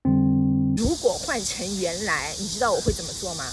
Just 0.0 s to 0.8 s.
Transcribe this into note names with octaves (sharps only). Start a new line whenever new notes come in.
F2 D3 G3 C4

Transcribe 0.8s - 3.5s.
如果换成原来，你知道我会怎么做吗？